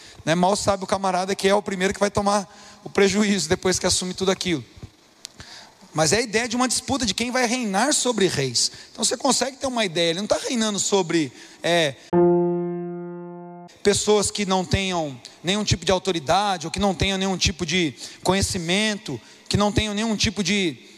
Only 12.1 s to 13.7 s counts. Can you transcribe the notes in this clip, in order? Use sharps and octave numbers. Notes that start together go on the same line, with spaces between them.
F3